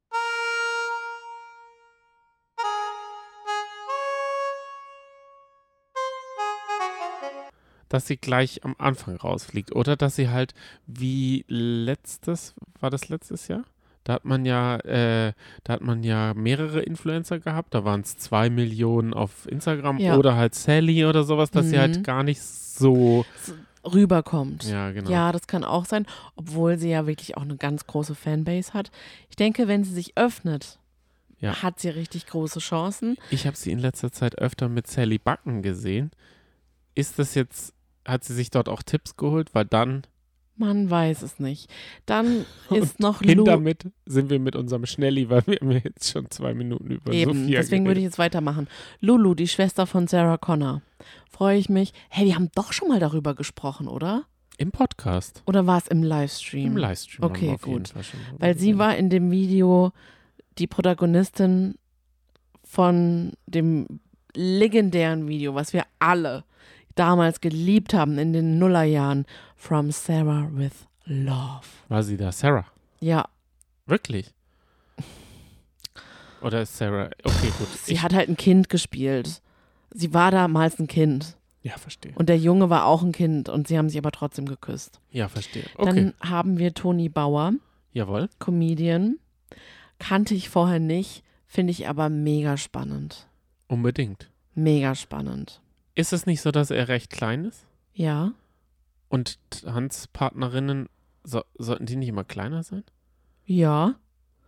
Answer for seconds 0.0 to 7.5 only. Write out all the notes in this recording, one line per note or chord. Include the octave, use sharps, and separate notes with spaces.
A#4
A#4
G#4
G#4
C#5
C5
G#4
G#4
F#4
F4
C#4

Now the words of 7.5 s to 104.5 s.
dass sie gleich am Anfang rausfliegt. Oder dass sie halt wie letztes, war das letztes Jahr? Da hat man ja, äh, da hat man ja mehrere Influencer gehabt. Da waren es zwei Millionen auf Instagram Ja. oder halt Sally oder sowas, dass sie Mhm. halt gar nicht so. rüberkommt. Ja, genau. Ja, das kann auch sein, obwohl sie ja wirklich auch eine ganz große Fanbase hat. Ich denke, wenn sie sich öffnet, Ja. hat sie richtig große Chancen. Ich habe sie in letzter Zeit öfter mit Sally Backen gesehen. Ist das jetzt, hat sie sich dort auch Tipps geholt? Weil dann, Man weiß es nicht. Dann ist noch hin Lu. damit sind wir mit unserem Schnelli, weil wir haben jetzt schon zwei Minuten über Eben, Sophia deswegen würde ich geredet. jetzt weitermachen. Lulu, die Schwester von Sarah Connor. Freue ich mich. Hey, wir haben doch schon mal darüber gesprochen, oder? Im Podcast, Oder war es im Livestream? im Livestream. Okay, gut. Weil sie geredet. war in dem Video die Protagonistin von dem legendären Video, was wir alle damals geliebt haben in den Nullerjahren, From Sarah with Love. War sie da, Sarah? Ja, Wirklich? Oder ist Sarah, okay, gut. sie ich, hat halt ein Kind gespielt. Sie war damals ein Kind ja, verstehe. und der Junge war auch ein Kind und sie haben sich aber trotzdem geküsst. Ja, verstehe. Okay, Dann haben wir Toni Bauer, jawohl. Comedian. Kannte ich vorher nicht, finde ich aber mega spannend. Unbedingt. Mega spannend. Ist es nicht so, dass er recht klein ist? Ja. Und Hans Partnerinnen, so, sollten die nicht immer kleiner sein? Ja.